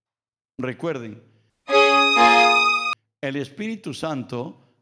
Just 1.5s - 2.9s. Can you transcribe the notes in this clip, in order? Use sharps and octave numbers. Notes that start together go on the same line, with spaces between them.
C#4 G#4 D#6
A#3 F4 G#4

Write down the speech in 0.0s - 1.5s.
Recuerden,